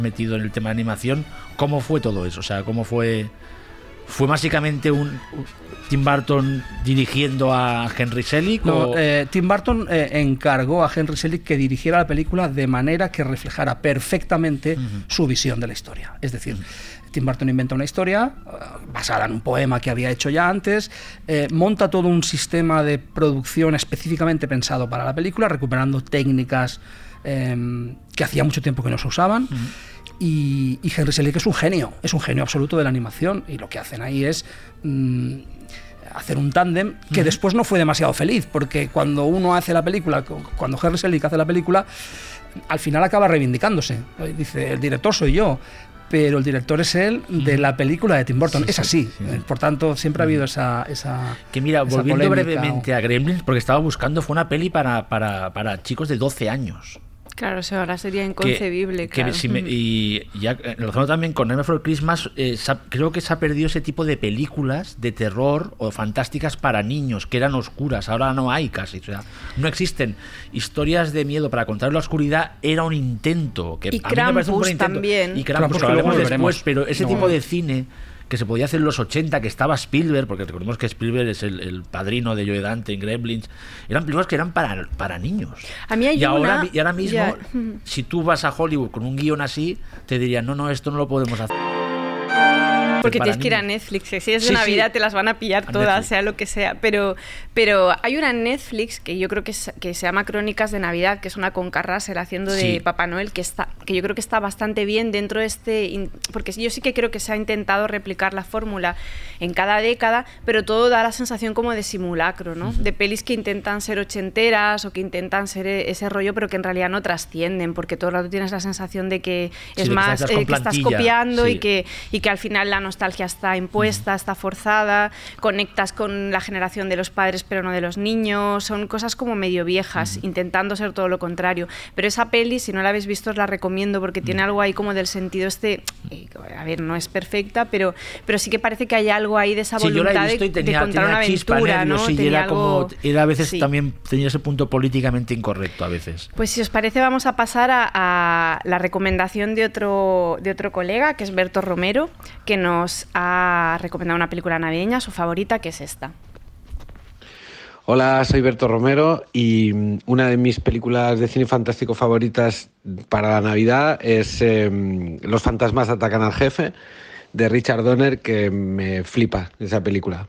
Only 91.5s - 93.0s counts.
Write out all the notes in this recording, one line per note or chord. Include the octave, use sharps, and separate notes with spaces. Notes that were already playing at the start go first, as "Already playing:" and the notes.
Already playing: D3 F3 C4 A#5
D#3 A#3 D4 G5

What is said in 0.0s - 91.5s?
metido en el tema de animación, ¿cómo fue todo eso? O sea, ¿cómo fue...? ¿Fue básicamente un, Tim Burton dirigiendo a Henry Selick? No, o- eh, Tim Burton eh, encargó a Henry Selick que dirigiera la película de manera que reflejara perfectamente su visión de la historia. Es decir, Tim Burton inventa una historia eh, basada en un poema que había hecho ya antes, eh, monta todo un sistema de producción específicamente pensado para la película, recuperando técnicas eh, que hacía mucho tiempo que no se usaban. Y, y Henry Selick es un genio, es un genio absoluto de la animación. Y lo que hacen ahí es mm, hacer un tándem que después no fue demasiado feliz, porque cuando uno hace la película, cu- cuando Henry Selick hace la película, al final acaba reivindicándose. Dice, el director soy yo. Pero el director es él de la película de Tim Burton. Sí, es sí, así. sí, sí. Por tanto, siempre ha habido esa. esa Que mira, esa volviendo brevemente o- a Gremlins, porque estaba buscando, fue una peli para, para, para chicos de 12 años. Claro, eso ahora sería inconcebible. que claro. si me- y ya eh, relacionado también con Nightmare Before Christmas, eh, ha- creo que se ha perdido ese tipo de películas de terror o fantásticas para niños, que eran oscuras. Ahora no hay casi. O sea, no existen. Historias de miedo para contar la oscuridad era un intento. Que Y a mí me parece un buen Krampus intento. también. Y Krampus, Krampus, que luego después, pero ese No. tipo de cine que se podía hacer en los 80, que estaba Spielberg, porque recordemos que Spielberg es el, el padrino de Joe Dante en Gremlins, eran películas que eran para, para niños. A mí hay y, ahora, una- y ahora mismo, ya. si tú vas a Hollywood con un guion así, te dirían, no, no, esto no lo podemos hacer